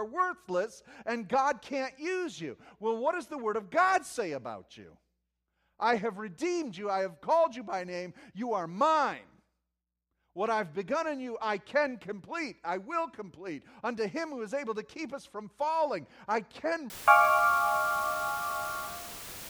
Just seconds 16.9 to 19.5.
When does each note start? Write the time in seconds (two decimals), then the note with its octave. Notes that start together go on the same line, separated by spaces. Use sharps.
17.08 D#5 F5 G#5 C#6 D6 F6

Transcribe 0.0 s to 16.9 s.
worthless and God can't use you. Well, what does the Word of God say about you? I have redeemed you. I have called you by name. You are mine. What I've begun in you, I can complete. I will complete. Unto him who is able to keep us from falling, I can